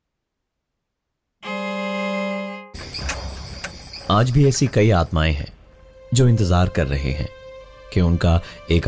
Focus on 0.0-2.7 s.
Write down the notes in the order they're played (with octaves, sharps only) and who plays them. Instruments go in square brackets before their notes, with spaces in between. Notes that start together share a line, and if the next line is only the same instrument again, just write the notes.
[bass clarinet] G3 [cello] G#4 C5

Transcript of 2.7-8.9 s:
आज भी ऐसी कई आत्माएँ हैं जो इंतज़ार कर रहे हैं कि उनका एक